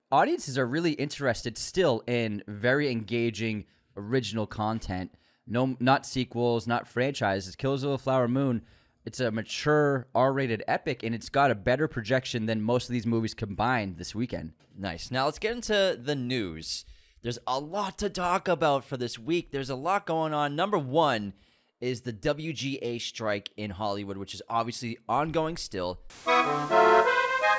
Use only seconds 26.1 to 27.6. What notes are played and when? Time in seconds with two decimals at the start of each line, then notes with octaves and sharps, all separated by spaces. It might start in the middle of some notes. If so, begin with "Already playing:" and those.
26.27 B3 E4 E5 C#6 D#6
26.45 D3 C4
26.71 F#3 A3 F4 E5
27.05 B4 C5
27.27 C5
27.42 C5 D#5 G#5